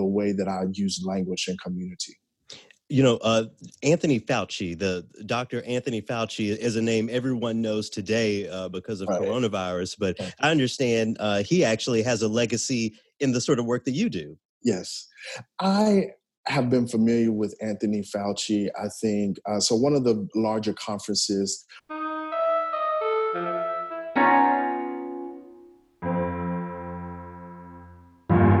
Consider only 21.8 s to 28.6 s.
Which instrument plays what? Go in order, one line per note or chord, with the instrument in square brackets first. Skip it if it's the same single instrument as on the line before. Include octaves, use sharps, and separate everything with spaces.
[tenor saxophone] D#4
E5
D#5
A4
F3
E5
E4
[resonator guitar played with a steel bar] B3 C#4 D#4 F4 C#5
[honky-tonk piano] F2 C4
[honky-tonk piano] A1 E2 A#2 [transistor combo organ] G2 F4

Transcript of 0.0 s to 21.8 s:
the way that I use language and community. You know, uh, Anthony Fauci, the Dr. Anthony Fauci is a name everyone knows today uh, because of right. coronavirus, but I understand uh, he actually has a legacy in the sort of work that you do. Yes. I have been familiar with Anthony Fauci. I think uh, so. One of the larger conferences